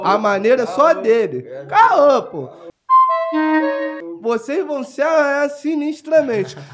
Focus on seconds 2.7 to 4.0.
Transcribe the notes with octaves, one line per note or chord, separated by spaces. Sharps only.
C6
E5
D#4
C#5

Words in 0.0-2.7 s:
A maneira é só dele. Caô, pô.